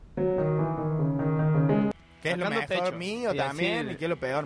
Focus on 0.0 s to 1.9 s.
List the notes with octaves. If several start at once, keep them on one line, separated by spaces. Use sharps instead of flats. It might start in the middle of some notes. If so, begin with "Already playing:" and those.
F#3
D#3
E3
D#3
C#3
D#3
D#3
C#3
G#3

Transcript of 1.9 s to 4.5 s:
qué es lo mejor pecho. mío Y también decir- y qué es lo peor